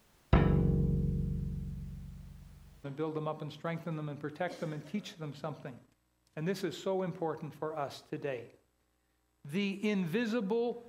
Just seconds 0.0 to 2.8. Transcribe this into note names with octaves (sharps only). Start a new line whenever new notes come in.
F#1 D2 E3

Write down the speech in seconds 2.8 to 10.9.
and build them up and strengthen them and protect them and teach them something. And this is so important for us today. The invisible